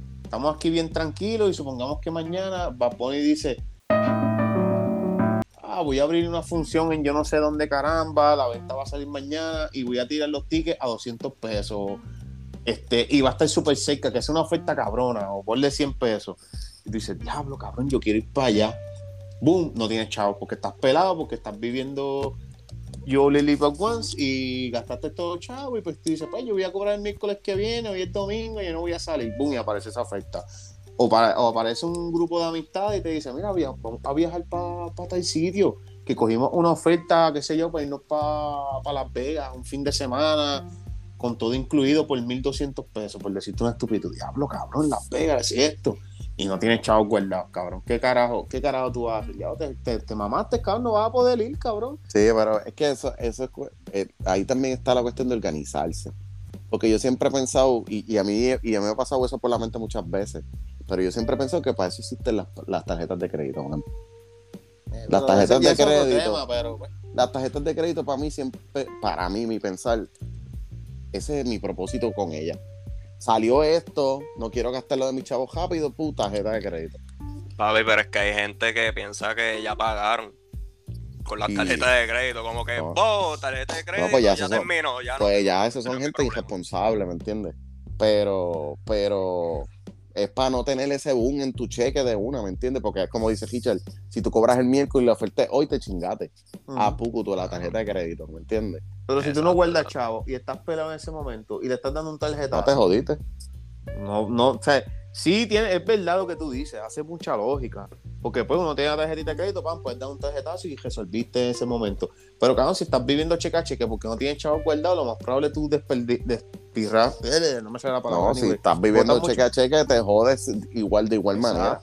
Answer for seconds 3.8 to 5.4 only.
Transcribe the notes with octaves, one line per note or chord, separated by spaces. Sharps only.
A2 D#5
A2
A2
A2 D5
F#3
A2
A2
F#3
A2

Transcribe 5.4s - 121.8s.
ah, voy a abrir una función en yo no sé dónde caramba, la venta va a salir mañana y voy a tirar los tickets a 200 pesos. Este, y va a estar súper cerca, que es una oferta cabrona, o ponle 100 pesos. Y tú dices, diablo, cabrón, yo quiero ir para allá. Boom, no tienes chavo, porque estás pelado, porque estás viviendo yo Lily Back Once y gastaste todo chavo. Y pues tú dices, pues yo voy a cobrar el miércoles que viene, hoy es domingo, y yo no voy a salir. Boom, y aparece esa oferta. O, aparece un grupo de amistad y te dice, mira, vamos a viajar para tal sitio, que cogimos una oferta, qué sé yo, para irnos para Las Vegas un fin de semana, con todo incluido por 1.200 pesos, por decirte una estupidez. Diablo, cabrón, Las Vegas, es esto. Y no tienes chavo guardado, cabrón. ¿Qué carajo, qué carajo tú haces? Ya te, te, mamaste, cabrón, no vas a poder ir, cabrón. Sí, pero es que eso, eso es, eh, ahí también está la cuestión de organizarse. Porque yo siempre he pensado, y, y, a mí, y a mí me ha pasado eso por la mente muchas veces, pero yo siempre he pensado que para eso existen las, tarjetas de crédito, man. Eh, las tarjetas de crédito. Pues. Las tarjetas de crédito para mí siempre, para mí, mi pensar, ese es mi propósito con ella. Salió esto, no quiero gastarlo de mi chavo rápido, puta tarjeta de crédito. Papi, pero es que hay gente que piensa que ya pagaron con las tarjetas de crédito, como que, no. tarjeta de crédito, pues ya, terminó, ya Pues ya, esos son gente irresponsable, ¿me entiendes? Pero, pero es para no tener ese boom en tu cheque de una, ¿me entiendes? Porque es como dice Richard, si tú cobras el miércoles y la oferta hoy te chingate a poco tú la tarjeta de crédito, ¿me entiendes? Pero si tú no guardas chavo y estás pelado en ese momento y le estás dando un tarjeta. No te jodiste. No, no, o sea, sí tiene, es verdad lo que tú dices, hace mucha lógica. Porque pues uno tiene la tarjetita de crédito, pan, puedes dar un tarjetazo y resolviste en ese momento. Pero claro, si estás viviendo cheque a cheque porque no tienes chavo guardado, lo más probable es tú despirrar. Eh, no me sale la palabra. No, si estás viviendo cheque a cheque, te jodes igual de igual manera.